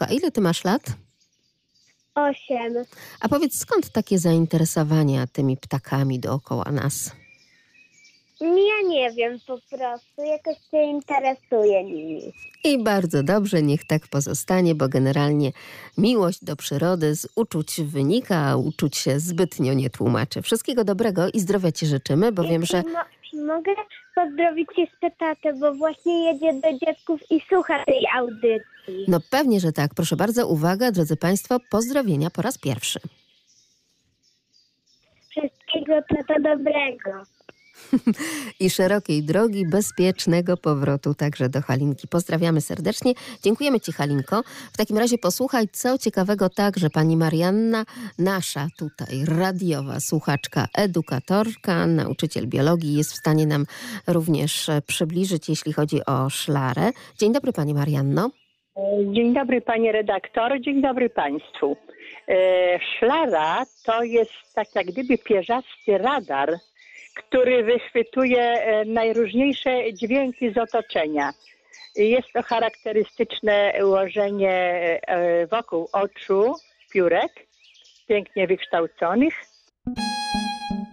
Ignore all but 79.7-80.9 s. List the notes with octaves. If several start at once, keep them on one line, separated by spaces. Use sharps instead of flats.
B3
G#3 A#3 G#5
G#3 A#3
G3 A3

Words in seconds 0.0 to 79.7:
A ile ty masz lat? Osiem. A powiedz, skąd takie zainteresowania tymi ptakami dookoła nas? Ja nie wiem po prostu. Jakoś się interesuję nimi. I bardzo dobrze, niech tak pozostanie, bo generalnie miłość do przyrody z uczuć wynika, a uczuć się zbytnio nie tłumaczy. Wszystkiego dobrego i zdrowia Ci życzymy, bo wiem, że Czy, mo- czy mogę pozdrowić jeszcze tatę, bo właśnie jedzie do dziadków i słucha tej audycji. no pewnie, że tak. Proszę bardzo, uwaga, drodzy Państwo, pozdrowienia po raz pierwszy. Wszystkiego tata dobrego. I szerokiej drogi, bezpiecznego powrotu także do Halinki. Pozdrawiamy serdecznie. Dziękujemy Ci, Halinko. W takim razie posłuchaj, co ciekawego także pani Marianna, nasza tutaj radiowa słuchaczka, edukatorka, nauczyciel biologii, jest w stanie nam również przybliżyć, jeśli chodzi o szlarę. Dzień dobry, pani Marianno. Dzień dobry panie redaktor, dzień dobry państwu. E, Szlara to jest tak jak gdyby pierzasty radar, który wychwytuje e, najróżniejsze dźwięki z otoczenia. Jest to charakterystyczne ułożenie e, wokół oczu piórek, pięknie wykształconych.